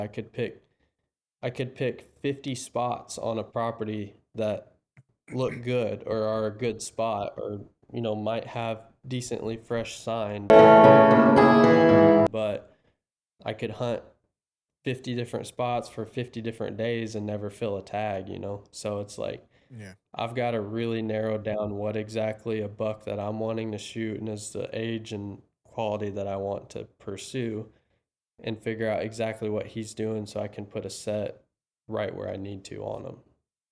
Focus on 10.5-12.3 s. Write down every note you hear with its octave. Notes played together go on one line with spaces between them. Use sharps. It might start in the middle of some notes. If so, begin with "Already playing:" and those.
Already playing: E3 A3 C#4
C#3
C#3
D#2
D#2 E4 G#4
E3
G#2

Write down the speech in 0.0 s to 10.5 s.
I could pick I could pick fifty spots on a property that look good or are a good spot or you know might have decently fresh sign,